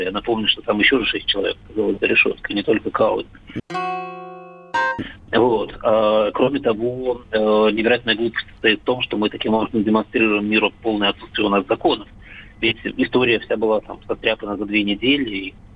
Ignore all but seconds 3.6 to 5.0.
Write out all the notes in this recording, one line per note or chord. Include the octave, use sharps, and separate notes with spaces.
F3 F#4
C5 A#5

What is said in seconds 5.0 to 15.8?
Вот. А, кроме того, э, невероятная глупость состоит в том, что мы таким образом демонстрируем миру полное отсутствие у нас законов. Ведь история вся была там сотряпана за две недели, и